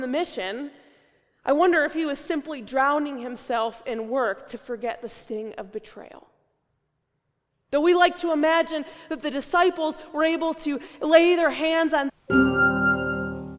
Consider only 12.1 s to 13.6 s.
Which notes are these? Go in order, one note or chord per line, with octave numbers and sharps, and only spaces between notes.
D#1 G3 C4 G4 C5 F6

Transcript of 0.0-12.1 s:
the mission, I wonder if he was simply drowning himself in work to forget the sting of betrayal. Though we like to imagine that the disciples were able to lay their hands on